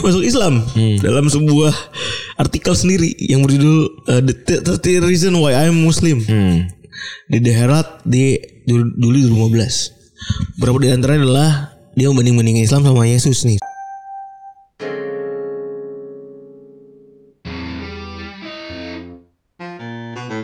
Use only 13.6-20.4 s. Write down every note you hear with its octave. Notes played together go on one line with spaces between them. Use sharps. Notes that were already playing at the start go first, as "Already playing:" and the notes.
G5
D3 F3 F#3 G#3 C4 C#4
E2 F#3 C4
G3
E4 D#5
F2
F3
A#2
B2
A2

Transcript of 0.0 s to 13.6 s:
masuk Islam dalam sebuah artikel sendiri yang berjudul uh, The 30 Reason Why I'm Muslim hmm. di The Herald di Jul- Juli 2015. Beberapa di antaranya adalah dia membanding-bandingin Islam sama Yesus nih